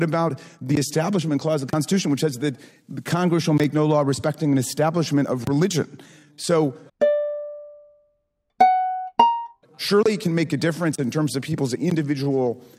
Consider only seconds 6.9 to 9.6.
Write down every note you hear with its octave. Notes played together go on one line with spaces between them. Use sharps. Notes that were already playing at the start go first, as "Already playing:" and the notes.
D5
F#5
A#5